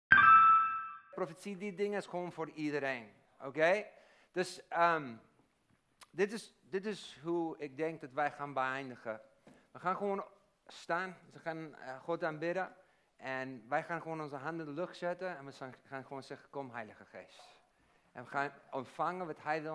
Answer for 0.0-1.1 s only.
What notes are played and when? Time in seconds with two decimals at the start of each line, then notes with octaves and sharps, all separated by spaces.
0.12 G6
0.18 D6
0.23 E6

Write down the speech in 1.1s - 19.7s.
profetie, die dingen is gewoon voor iedereen. Oké? Dus um, dit, is, dit is hoe ik denk dat wij gaan beëindigen. We gaan gewoon staan, we gaan uh, God aanbidden. En wij gaan gewoon onze handen in de lucht zetten en we gaan gewoon zeggen, kom Heilige Geest. En we gaan ontvangen wat Hij wil